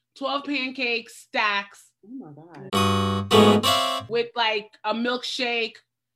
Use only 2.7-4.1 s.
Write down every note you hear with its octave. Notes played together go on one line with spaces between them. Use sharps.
G2 F#4 D#6
F2 G#2 G#3 A3 B3 F#4
C4 C#5 D5 E5 F5